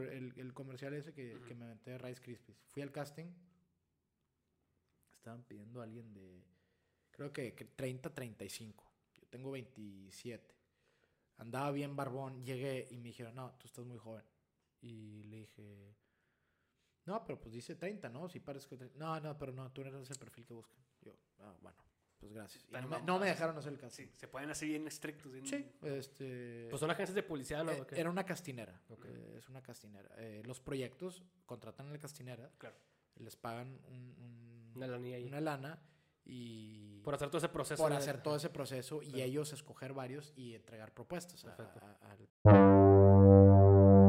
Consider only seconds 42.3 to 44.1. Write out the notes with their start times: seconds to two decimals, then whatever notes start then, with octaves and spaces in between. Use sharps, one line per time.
42.45 G#2
42.51 G2